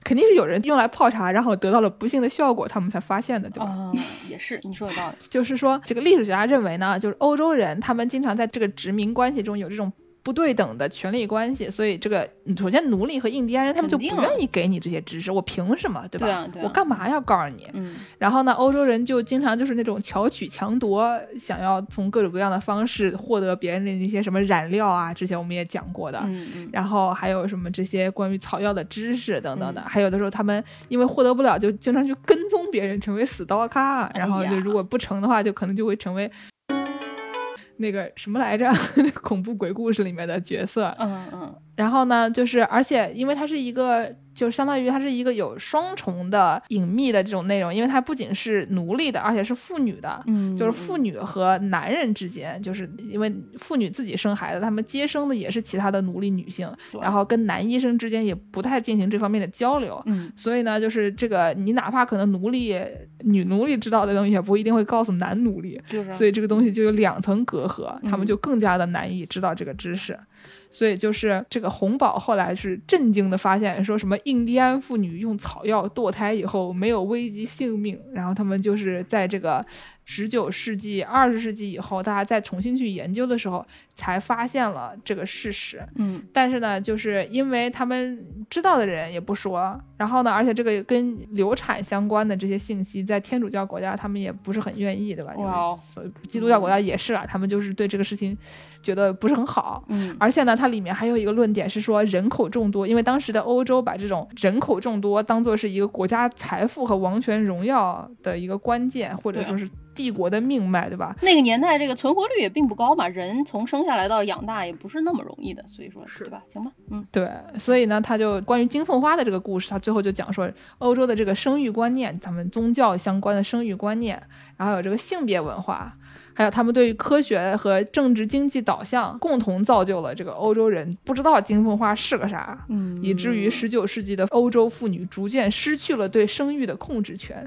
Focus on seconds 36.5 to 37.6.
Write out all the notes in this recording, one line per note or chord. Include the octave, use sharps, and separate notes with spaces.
C#4 F#4
D4
A3
A4
B4